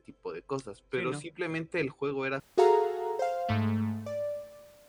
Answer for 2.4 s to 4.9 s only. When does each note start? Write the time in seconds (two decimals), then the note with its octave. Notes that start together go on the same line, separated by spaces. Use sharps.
2.57 F#4 G#4 A4 F5 F#5 A#5
3.19 C5 F5
3.49 G#2 A3
4.06 D5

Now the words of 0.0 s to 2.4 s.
tipo de cosas, pero simplemente el juego era